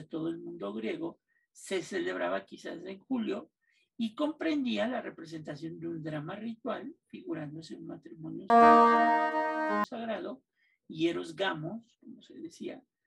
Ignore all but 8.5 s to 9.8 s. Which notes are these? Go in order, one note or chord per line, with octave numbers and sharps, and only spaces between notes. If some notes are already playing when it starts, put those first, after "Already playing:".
Already playing: A#3
D#4
D#4
D#4
G#3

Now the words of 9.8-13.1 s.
sagrado y gamos, como se decía,